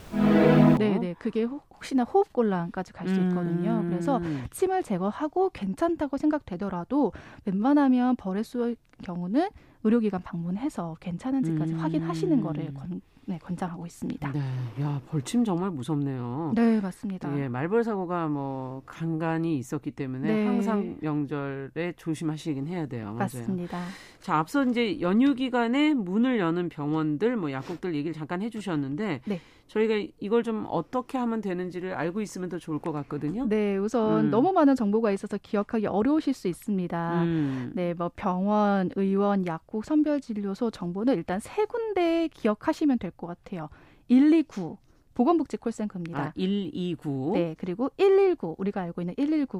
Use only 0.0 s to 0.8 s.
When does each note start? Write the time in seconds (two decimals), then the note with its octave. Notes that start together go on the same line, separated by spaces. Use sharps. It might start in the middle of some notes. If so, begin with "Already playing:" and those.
0.10 D#3 G#3 B3 E4